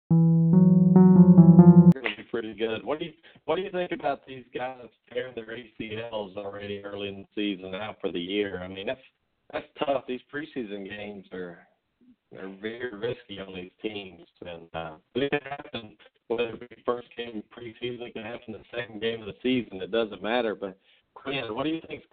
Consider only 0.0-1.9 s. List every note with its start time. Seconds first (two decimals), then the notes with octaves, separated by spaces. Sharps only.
0.11 E3
0.53 F#3
0.96 F#3
1.16 F3
1.38 E3
1.59 F3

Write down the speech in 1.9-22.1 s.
going to be pretty good. What do you what do you think about these guys tearing their ACLs already early in the season out for the year? I mean, that's that's tough. These preseason games are are very risky on these teams, and uh, it can happen whether it be first game preseason, it can happen the second game of the season. It doesn't matter. But Quinn, what do you think's